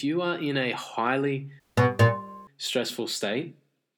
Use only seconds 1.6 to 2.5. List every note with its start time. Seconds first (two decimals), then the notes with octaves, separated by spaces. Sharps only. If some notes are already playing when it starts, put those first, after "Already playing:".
1.77 B2
1.99 A#2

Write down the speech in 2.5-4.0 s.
stressful state,